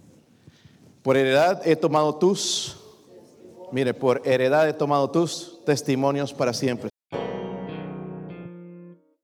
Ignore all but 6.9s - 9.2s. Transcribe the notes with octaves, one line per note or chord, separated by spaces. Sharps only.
B1 C#3 E3 F#3 G3 C#4 D#4 A#4
D#3 F#3
F3